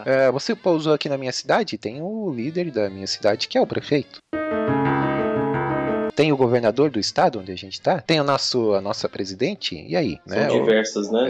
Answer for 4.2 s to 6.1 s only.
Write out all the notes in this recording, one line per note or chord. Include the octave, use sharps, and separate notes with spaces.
D#4
A3
C#3
C#2
D#4
A3
C#3
C#2
D#4
A3